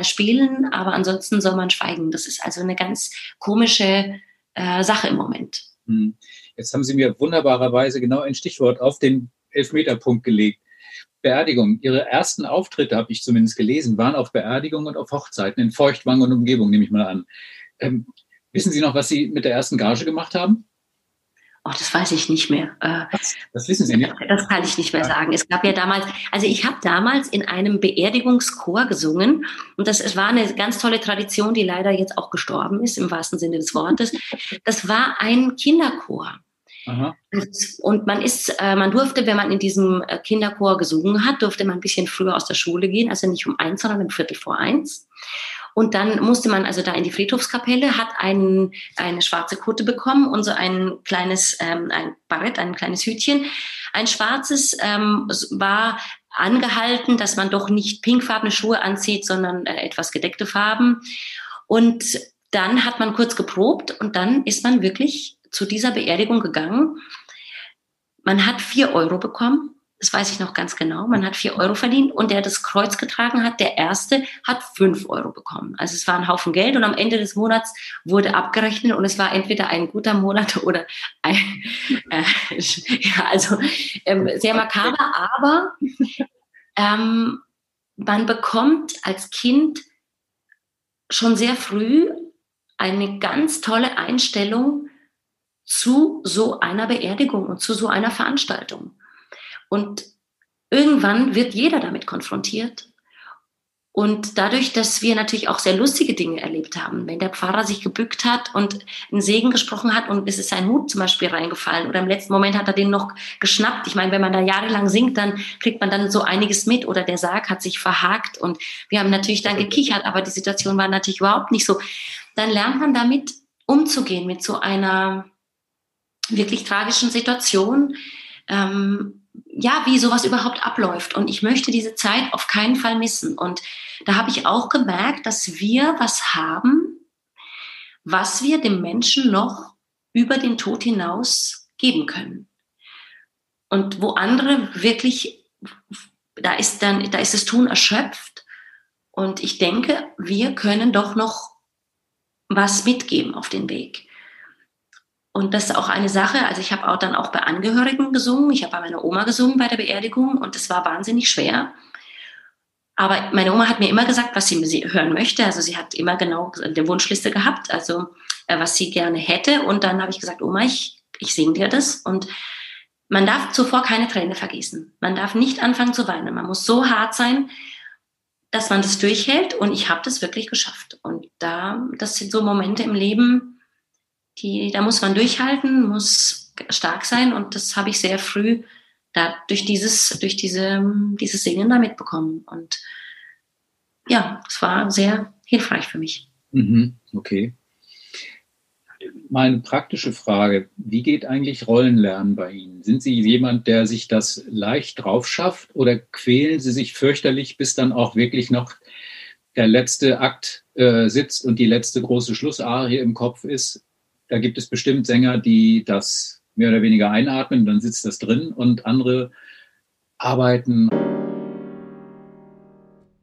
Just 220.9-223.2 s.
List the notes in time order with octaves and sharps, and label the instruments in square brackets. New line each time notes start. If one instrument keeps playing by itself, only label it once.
[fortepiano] D#3 F#3 G3 A#3 C#4 D4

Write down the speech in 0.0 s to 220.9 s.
spielen, aber ansonsten soll man schweigen. Das ist also eine ganz komische äh, Sache im Moment. Hm. Jetzt haben Sie mir wunderbarerweise genau ein Stichwort auf den Elfmeterpunkt gelegt. Beerdigung. Ihre ersten Auftritte, habe ich zumindest gelesen, waren auf Beerdigungen und auf Hochzeiten in Feuchtwang und Umgebung, nehme ich mal an. Ähm, wissen Sie noch, was Sie mit der ersten Gage gemacht haben? Oh, das weiß ich nicht mehr. Äh, das, das wissen Sie nicht. Das kann ich nicht mehr sagen. Es gab ja damals, also ich habe damals in einem Beerdigungschor gesungen und das es war eine ganz tolle Tradition, die leider jetzt auch gestorben ist im wahrsten Sinne des Wortes. Das war ein Kinderchor. Aha. Und man ist, äh, man durfte, wenn man in diesem äh, Kinderchor gesungen hat, durfte man ein bisschen früher aus der Schule gehen, also nicht um eins, sondern um Viertel vor eins. Und dann musste man also da in die Friedhofskapelle, hat ein, eine schwarze Kutte bekommen und so ein kleines, ähm, ein Barett, ein kleines Hütchen. Ein schwarzes ähm, war angehalten, dass man doch nicht pinkfarbene Schuhe anzieht, sondern äh, etwas gedeckte Farben. Und dann hat man kurz geprobt und dann ist man wirklich zu dieser Beerdigung gegangen. Man hat vier Euro bekommen. Das weiß ich noch ganz genau. Man hat vier Euro verdient und der das Kreuz getragen hat, der erste, hat fünf Euro bekommen. Also es war ein Haufen Geld und am Ende des Monats wurde abgerechnet und es war entweder ein guter Monat oder ein, äh, ja, also ähm, sehr makaber, aber ähm, man bekommt als Kind schon sehr früh eine ganz tolle Einstellung zu so einer Beerdigung und zu so einer Veranstaltung. Und irgendwann wird jeder damit konfrontiert. Und dadurch, dass wir natürlich auch sehr lustige Dinge erlebt haben, wenn der Pfarrer sich gebückt hat und einen Segen gesprochen hat und es ist sein Hut zum Beispiel reingefallen oder im letzten Moment hat er den noch geschnappt. Ich meine, wenn man da jahrelang singt, dann kriegt man dann so einiges mit oder der Sarg hat sich verhakt und wir haben natürlich dann gekichert, aber die Situation war natürlich überhaupt nicht so. Dann lernt man damit umzugehen mit so einer wirklich tragischen Situation, ähm, ja, wie sowas überhaupt abläuft. Und ich möchte diese Zeit auf keinen Fall missen. Und da habe ich auch gemerkt, dass wir was haben, was wir dem Menschen noch über den Tod hinaus geben können. Und wo andere wirklich, da ist dann, da ist das Tun erschöpft. Und ich denke, wir können doch noch was mitgeben auf den Weg. Und das ist auch eine Sache, also ich habe auch dann auch bei Angehörigen gesungen, ich habe bei meiner Oma gesungen bei der Beerdigung und es war wahnsinnig schwer. Aber meine Oma hat mir immer gesagt, was sie hören möchte. Also sie hat immer genau eine Wunschliste gehabt, also äh, was sie gerne hätte. Und dann habe ich gesagt, Oma, ich, ich singe dir das. Und man darf zuvor keine Träne vergießen. Man darf nicht anfangen zu weinen. Man muss so hart sein, dass man das durchhält. Und ich habe das wirklich geschafft. Und da, das sind so Momente im Leben, die, da muss man durchhalten, muss stark sein und das habe ich sehr früh da durch dieses, durch diese, dieses Singen da mitbekommen. Und ja, es war sehr hilfreich für mich. Mhm, okay. Mal eine praktische Frage. Wie geht eigentlich Rollenlernen bei Ihnen? Sind Sie jemand, der sich das leicht drauf schafft oder quälen Sie sich fürchterlich, bis dann auch wirklich noch der letzte Akt äh, sitzt und die letzte große Schlussarie im Kopf ist? Da gibt es bestimmt Sänger, die das mehr oder weniger einatmen, dann sitzt das drin und andere arbeiten,